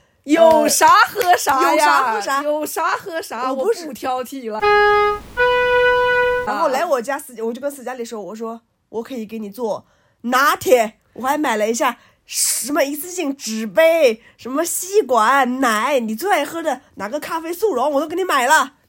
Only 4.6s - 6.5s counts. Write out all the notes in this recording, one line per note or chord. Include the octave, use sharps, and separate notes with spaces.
G#4
B4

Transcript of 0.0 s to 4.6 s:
有啥喝啥有啥喝啥，有啥喝啥，我不挑剔了。